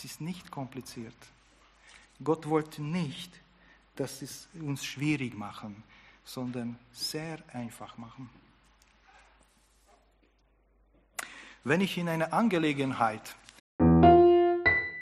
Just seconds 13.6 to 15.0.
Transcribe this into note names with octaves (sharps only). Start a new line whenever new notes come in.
E2
F4
B6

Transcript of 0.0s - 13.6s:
ist nicht kompliziert. Gott wollte nicht, dass es uns schwierig machen, sondern sehr einfach machen. Wenn ich in einer Angelegenheit